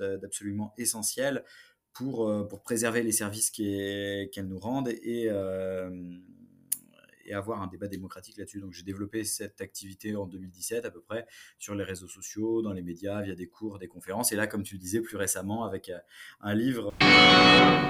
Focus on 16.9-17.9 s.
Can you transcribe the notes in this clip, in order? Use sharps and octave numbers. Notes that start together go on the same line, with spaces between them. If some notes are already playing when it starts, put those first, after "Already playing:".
D3 F#3 B3 F#4